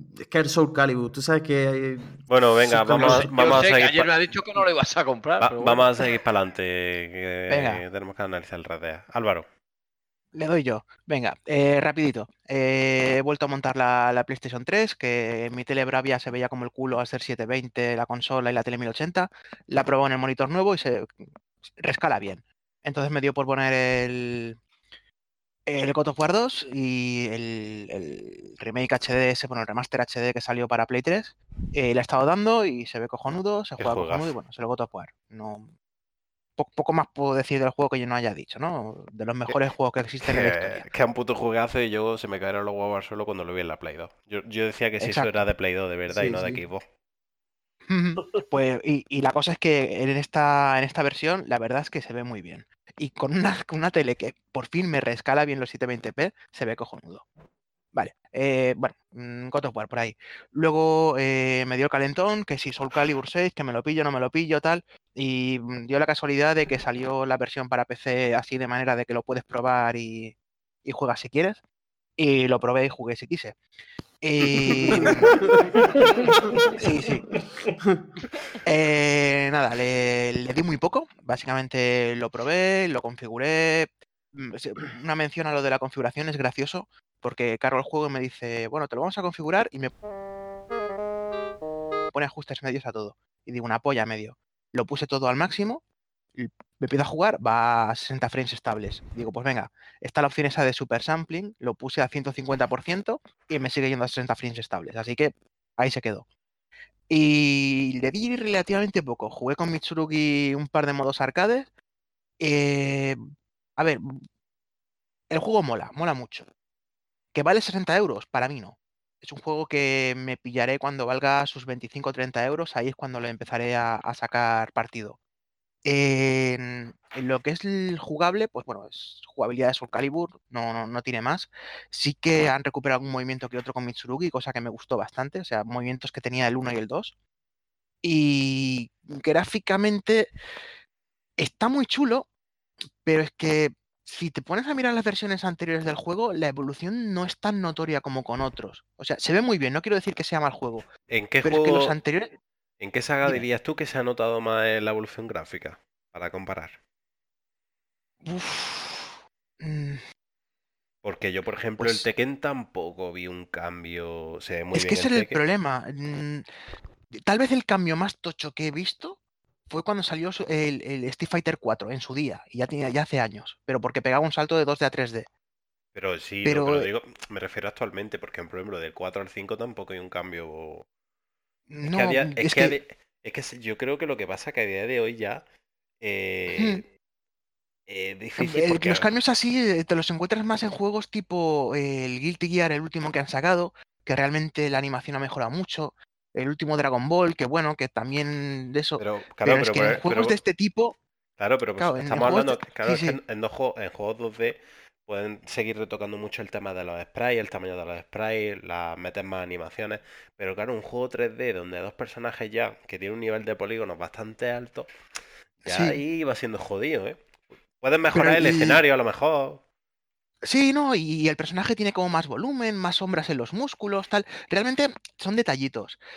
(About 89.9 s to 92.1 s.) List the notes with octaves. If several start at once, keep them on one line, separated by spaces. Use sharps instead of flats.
G#3
G3
A#3 G#4
G#3
G3
G#3
G4
D#3
G#4